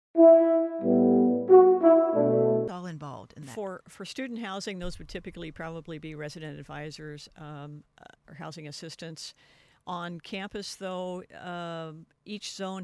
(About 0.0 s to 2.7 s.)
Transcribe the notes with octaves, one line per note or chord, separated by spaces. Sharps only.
E4
A2 G3 B3
F#4
E4
B2 A3 D4